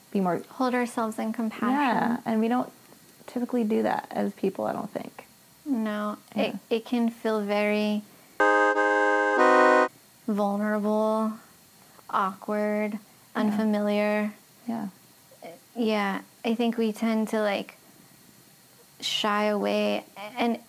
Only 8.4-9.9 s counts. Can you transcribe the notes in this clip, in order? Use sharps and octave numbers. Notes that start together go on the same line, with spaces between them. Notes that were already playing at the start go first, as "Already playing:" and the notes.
Already playing: D#4 G#4 C5
D#4 G#4 C5
C4 D#4 F#4 B4 D#5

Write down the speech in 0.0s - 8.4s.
be more hold ourselves in compassion. Yeah, and we don't typically do that as people. I don't think. No, yeah. it it can feel very